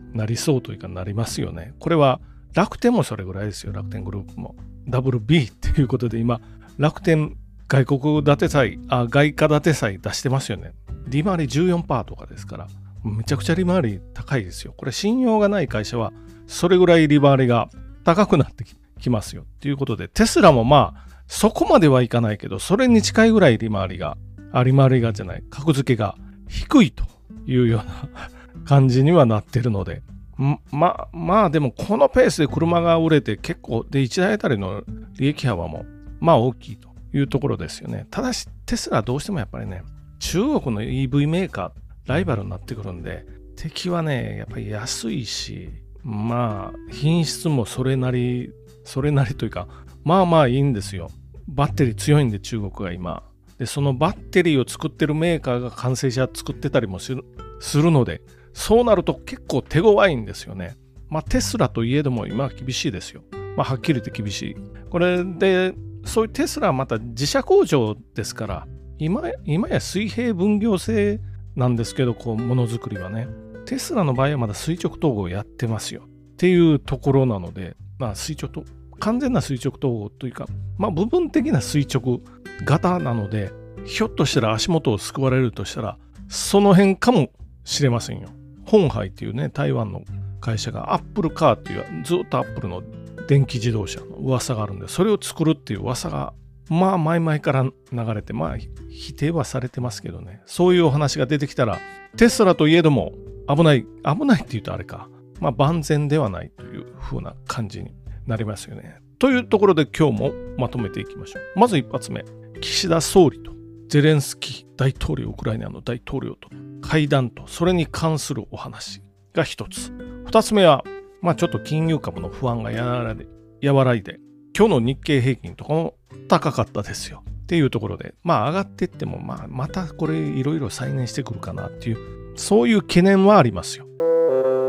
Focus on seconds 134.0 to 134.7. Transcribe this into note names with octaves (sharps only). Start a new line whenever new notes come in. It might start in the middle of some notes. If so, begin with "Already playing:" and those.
Already playing: E3
C3
C3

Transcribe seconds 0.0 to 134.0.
なりそうというかなりますよね。これは楽天もそれぐらいですよ、楽天グループも。WB っていうことで今、楽天外国建て債、あ、外貨建て債出してますよね。利回り14%とかですから、めちゃくちゃ利回り高いですよ。これ信用がない会社は、それぐらい利回りが高くなってきてますよ。っていうことで、テスラもまあ、そこまではいかないけど、それに近いぐらい利回りが、あ、利回りがじゃない、格付けが低いというような感じにはなってるので、ま、まあでもこのペースで車が売れて結構で1台あたりの 利益幅もまあ大きいというところですよね。ただしテスラはどうしてもやっぱりね 中国の EV メーカーライバルになってくるんで 敵はねやっぱり安いしまあ品質もそれなりそれなりというかまあまあいいんですよ。バッテリー強いんで中国が今。でそのバッテリーを作ってるメーカーが完成車作ってたりもするのでそうなると結構手強いんですよね。まあテスラといえども今は厳しいですよ。まあはっきり言って厳しい。これで、そういうテスラはまた自社工場ですから、今今や水平分業制なんですけど、こう、ものづくりはね。テスラの場合はまだ垂直統合やってますよ。っていうところなので、まあ垂直と、完全な垂直統合というか、まあ部分的な垂直型なので、ひょっとしたら足元を救われるとしたら、その辺かもしれませんよ。ホンハイっていうね、台湾の会社がアップルカーっていうずっとアップルの電気自動車の噂があるんで、それを作るっていう噂が、まあ前々から流れて、まあ否定はされてますけどね、そういうお話が出てきたら、テスラといえども危ない、危ないって言うとあれか、まあ万全ではないという風な感じになりますよね。というところで今日もまとめていきましょう。まず一発目、岸田総理とゼレンスキー大統領、ウクライナの大統領と会談とそれに関するお話が一つ。二つ目は、まあちょっと金融株の不安が和らいで、今日の日経平均とかも高かったですよ。っていうところで、まあ上がっていっても、まあまたこれいろいろ再燃してくるかなっていう、そういう懸念はありますよ。